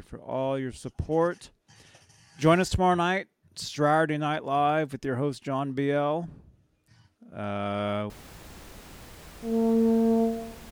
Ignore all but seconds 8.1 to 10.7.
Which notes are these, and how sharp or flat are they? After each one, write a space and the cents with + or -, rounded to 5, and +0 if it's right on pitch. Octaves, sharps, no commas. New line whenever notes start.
A#3 -45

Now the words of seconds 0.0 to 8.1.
for all your support. Join us tomorrow night, Saturday Night Live with your host, John BL. Uh,